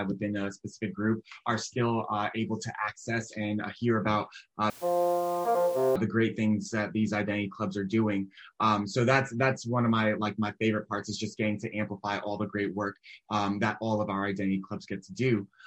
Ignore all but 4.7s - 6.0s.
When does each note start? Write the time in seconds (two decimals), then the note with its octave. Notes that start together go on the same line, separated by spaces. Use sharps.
4.82 F3
5.45 A#3
5.55 F3
5.76 C3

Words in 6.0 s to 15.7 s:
the great things that these identity clubs are doing. Um, so that's that's one of my like my favorite parts is just getting to amplify all the great work um, that all of our identity clubs get to do